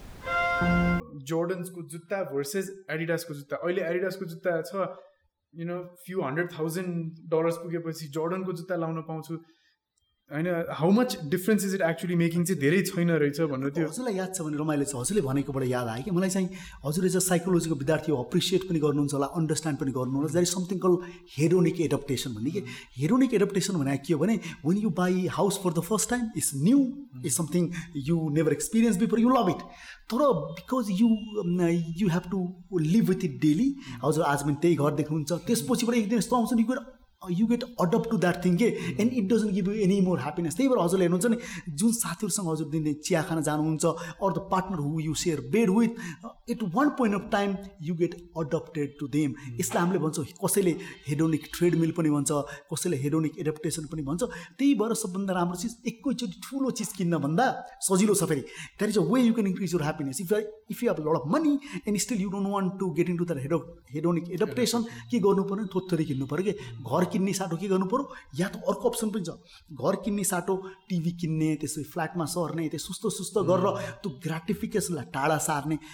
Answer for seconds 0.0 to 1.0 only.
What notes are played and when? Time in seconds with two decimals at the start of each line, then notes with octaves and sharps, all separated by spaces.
0.23 C5 F5
0.61 F1 B1 F3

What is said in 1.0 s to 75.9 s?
जोर्डन्सको जुत्ता भर्सेस एडिडासको जुत्ता। अहिले एडिडासको जुत्ता छ you know few hundred thousand dollars पुगेपछि जोर्डनको जुत्ता लाउन पाउँछु। होइन how much difference is it actually making चाहिँ धेरै छैन रहेछ भन्नु त्यो? हजुरलाई याद छ भने रमाइलो छ। हजुरले भनेकोबाट याद आयो कि? मलाई चाहिँ हजुरले चाहिँ साइकोलोजीको विद्यार्थी हो अप्रिसिएट पनि गर्नुहुन्छ होला अन्डरस्ट्यान्ड पनि गर्नुहुन्छ that is something call hedonic adaptation भन्ने कि? हेरोनिक एडप्टेसन भने के हो भने when you buy house for the first time is new is something you never experience before you love it तर because you you have to live with it daily हजुर आज पनि त्यही घर देख्नुहुन्छ त्यसपछिबाट एक दिन यस्तो आउँछ नि you get adapt to that thing के and it doesn't give you any more happiness त्यही भएर हजुरले हेर्नुहुन्छ नि जुन साथीहरूसँग हजुर दिने चिया खान जानुहुन्छ or the partner who you share bed with at one point of time you get adapted to them यसलाई हामीले भन्छौँ कसैले हेडोनिक ट्रेडमिल पनि भन्छ कसैले हेडोनिक एडप्टेसन पनि भन्छ। त्यही भएर सबभन्दा राम्रो चिज एकैचोटि ठुलो चिज किन्न भन्दा सजिलो छ फेरि। That is a way you can increase your happiness if if you have lot of money and still you don't want to get in to the hedo hedonic adaptation के गर्नु पऱ्यो थोत्थोरी किन्नु पऱ्यो कि घर किन्ने साटो के गर्नु पऱ्यो या त अर्को अप्सन पनि छ। घर किन्ने साटो टिभी किन्ने त्यसै फ्ल्याटमा सर्ने त्यो सुस्तो सुस्तो गरेर त्यो ग्राटिफिकेसनलाई टाढा सार्ने।